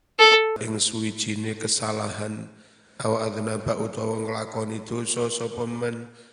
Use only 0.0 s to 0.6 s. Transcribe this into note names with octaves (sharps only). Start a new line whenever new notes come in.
A4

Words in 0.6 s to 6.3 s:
ing suwijine kesalahan aw adnaba utawa nglakoni dosa sapa man